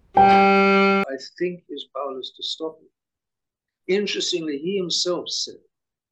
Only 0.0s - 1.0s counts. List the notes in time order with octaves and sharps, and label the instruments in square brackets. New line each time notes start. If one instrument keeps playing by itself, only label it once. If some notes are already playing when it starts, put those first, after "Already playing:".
[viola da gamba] G3 [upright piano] G5